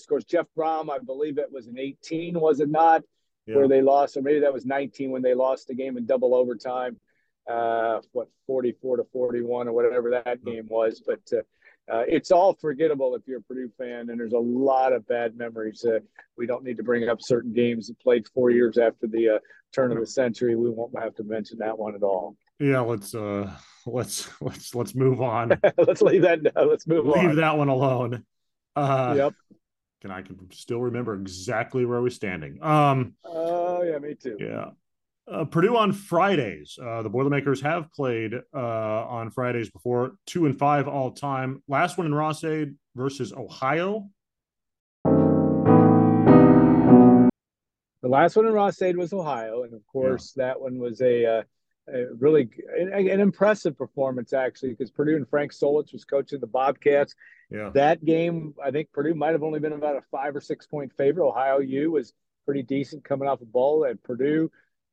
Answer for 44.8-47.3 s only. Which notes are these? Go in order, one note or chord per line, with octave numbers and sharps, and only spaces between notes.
F#2 D#3 A3 C4
A2 E3 B3 D#4
C2 C3 E3 B3 D#4
C2 B2 F#3 B3